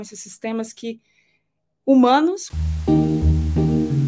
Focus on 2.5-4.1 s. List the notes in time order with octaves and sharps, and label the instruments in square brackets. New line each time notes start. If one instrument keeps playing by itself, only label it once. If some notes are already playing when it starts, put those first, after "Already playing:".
[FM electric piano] D#2
D#3 A#3 D#4 G4
D#2
D#3 A#3 D#4 G4
C#3